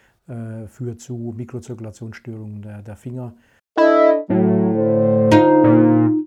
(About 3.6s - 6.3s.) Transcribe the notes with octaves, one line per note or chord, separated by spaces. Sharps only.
D4 E4 A4 D#5
A2 F#3
D3 C5
D#4 F4
A#2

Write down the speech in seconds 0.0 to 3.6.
äh, führt zu Mikrozirkulationsstörungen der, der Finger.